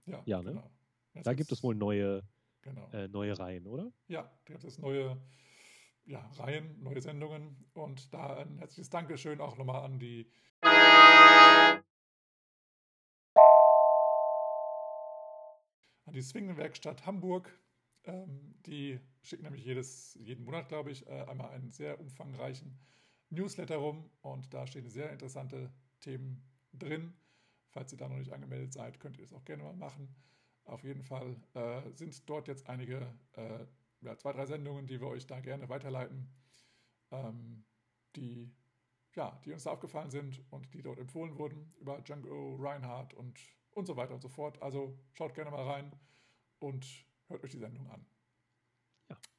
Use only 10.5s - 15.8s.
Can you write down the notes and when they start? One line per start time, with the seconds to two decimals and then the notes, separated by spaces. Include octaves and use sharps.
10.65 G2 E3 D#4 G#4
13.36 D#5 E5 F#5 A5 C6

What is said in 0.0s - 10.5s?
Ja, Ja, ne? genau. Da gibt es wohl neue, Genau. äh, neue Reihen, oder? Ja, da gibt es neue ja, Reihen, neue Sendungen. Und da ein herzliches Dankeschön auch nochmal an die,